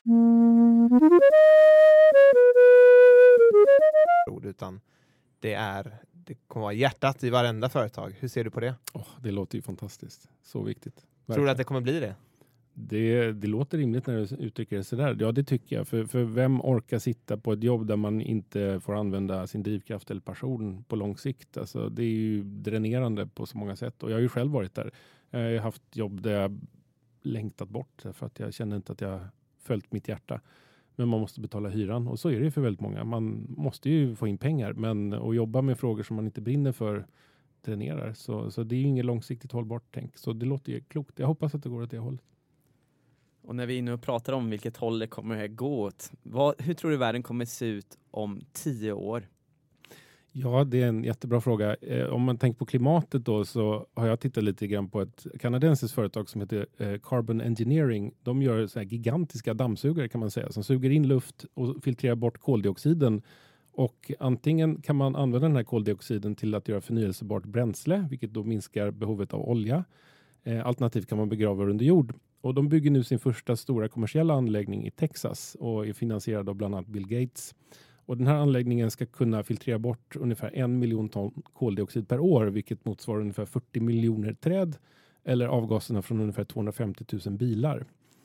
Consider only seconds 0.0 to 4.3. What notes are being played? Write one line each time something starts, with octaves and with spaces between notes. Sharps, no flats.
A#3
B3
D#4
F4
C#5
D#5
C#5
B4
B4
A#4
G#4
C#5
D#5
D#5
F5